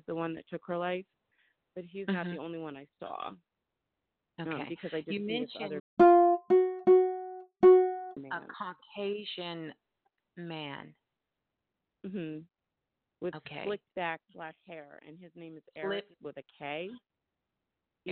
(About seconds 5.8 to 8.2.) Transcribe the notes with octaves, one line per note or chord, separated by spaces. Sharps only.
F4
F#4
F#4
F#4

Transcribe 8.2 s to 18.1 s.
mentioned a. Caucasian man. hmm With Okay. slicked back black hair, and his name is Eric Slick- with a K. E